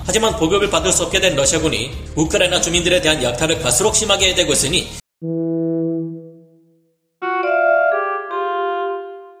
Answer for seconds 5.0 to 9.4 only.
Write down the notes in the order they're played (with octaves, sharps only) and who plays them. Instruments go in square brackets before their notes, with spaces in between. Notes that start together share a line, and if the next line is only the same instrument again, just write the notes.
[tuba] E3
[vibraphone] F4 [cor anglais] F#4
[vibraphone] D5 E5 [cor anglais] F5
[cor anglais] G4 [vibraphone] G#4
[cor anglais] F4 [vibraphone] G4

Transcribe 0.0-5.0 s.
하지만 보급을 받을 수 없게 된 러시아군이 우크라이나 주민들에 대한 약탈을 갈수록 심하게 해대고 있으니